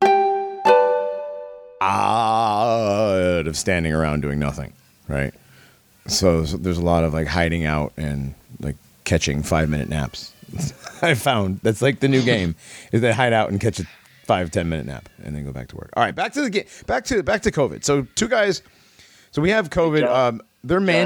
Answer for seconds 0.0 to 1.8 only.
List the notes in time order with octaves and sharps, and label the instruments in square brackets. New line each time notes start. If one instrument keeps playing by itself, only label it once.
[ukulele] G4 G5
B4 D5 A5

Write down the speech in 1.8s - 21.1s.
lot of standing around doing nothing right? So there's- a lot of like hiding out and like catching five minute naps. I found that's like the new game is they hide out and catch a five ten minute nap and then go back to work all right back to the game back to back to covid so two guys so we have covid um they're Johnny,